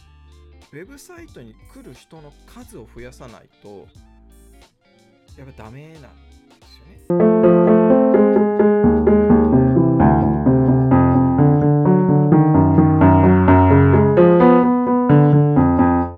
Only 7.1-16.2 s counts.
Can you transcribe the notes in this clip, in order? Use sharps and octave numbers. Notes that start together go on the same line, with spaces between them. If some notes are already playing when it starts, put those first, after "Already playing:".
Already playing: F3
A3
F3
A3
C4
G#3
G#3
G#3
D#2
G#3
D#2
C3
E3
D2
D2
C3
C3
F2
F2
D3
D3
F#3
D3
D#3
F#2
D#3
F#2
F#3
F#2
C#3
G#3
F3
B3
B3
B3
D3
D3
F2
F2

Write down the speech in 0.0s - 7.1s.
ウェブサイトに来る人の数を増やさないとやっぱダメなんですよね。